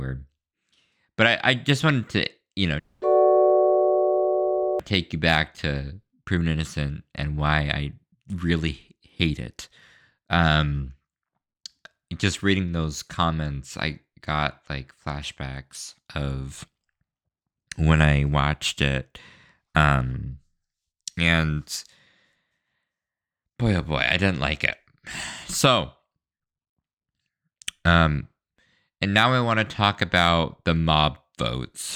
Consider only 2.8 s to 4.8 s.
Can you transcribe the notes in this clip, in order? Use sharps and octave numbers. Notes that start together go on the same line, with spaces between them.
F#4 A4 B4 D5 F#5 C#6